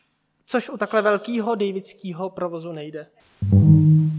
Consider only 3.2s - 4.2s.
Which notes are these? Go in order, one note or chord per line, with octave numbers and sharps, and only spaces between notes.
G2
G2
D#3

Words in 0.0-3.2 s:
Což u takhle velkého davidského provozu nejde.